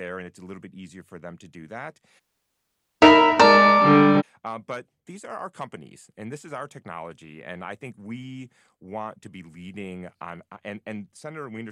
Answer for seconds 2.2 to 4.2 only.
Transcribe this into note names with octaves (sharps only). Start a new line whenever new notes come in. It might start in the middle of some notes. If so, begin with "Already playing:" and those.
D#4 A#4 E5 A#5 B5
G#3 A#4 D5 A5 A#6
D3 G3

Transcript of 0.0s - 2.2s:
there and it's a little bit easier for them to do that.